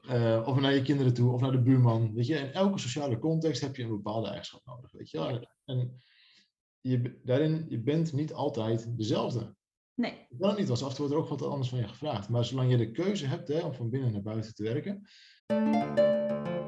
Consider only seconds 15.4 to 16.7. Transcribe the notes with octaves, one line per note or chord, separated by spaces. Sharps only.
A3 D5
D4
F5
D2
D2 D5
D2
D2
F3